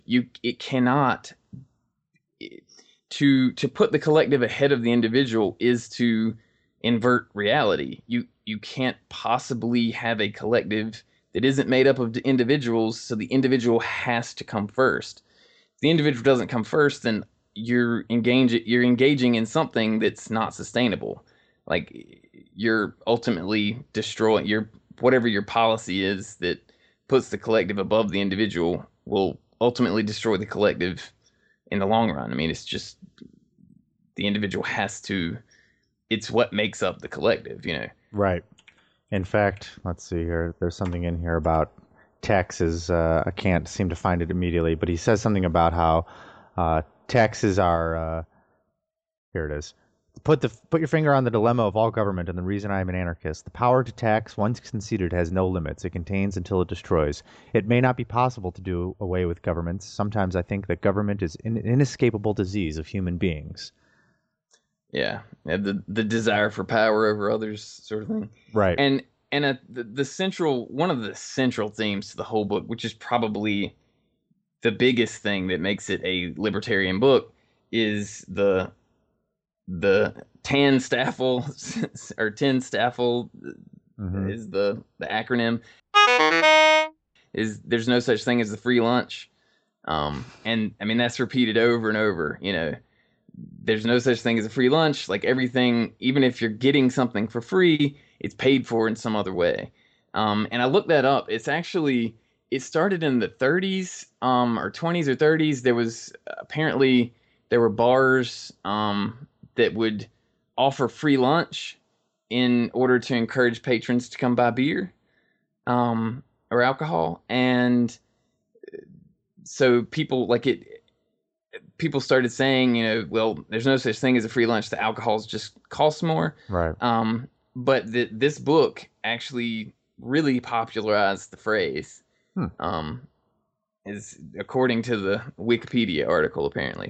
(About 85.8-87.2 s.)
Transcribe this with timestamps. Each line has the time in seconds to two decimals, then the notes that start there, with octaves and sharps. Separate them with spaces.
85.95 G#4
86.07 B3
86.19 D#3
86.30 E3
86.42 D#4